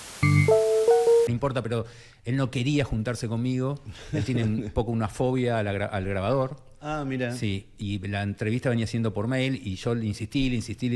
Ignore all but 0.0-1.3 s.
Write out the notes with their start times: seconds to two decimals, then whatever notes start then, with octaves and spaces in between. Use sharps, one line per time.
0.23 G2 D3 D6 C7 C#7
0.48 A4 E5
0.88 A#4 F#5
1.07 A#4